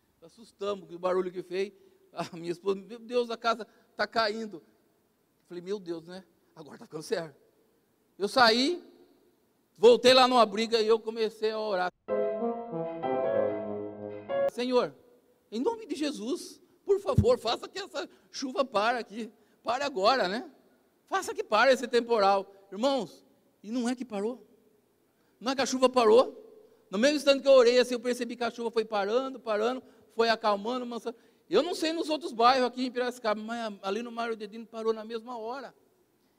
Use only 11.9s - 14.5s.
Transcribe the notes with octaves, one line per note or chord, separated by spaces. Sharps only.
G#3 C5 E5
A#3
E3
C3 E5 G5
C5 E5
A#4 C#5
G#2 C5 E5
G#2
G#2
C#5 F5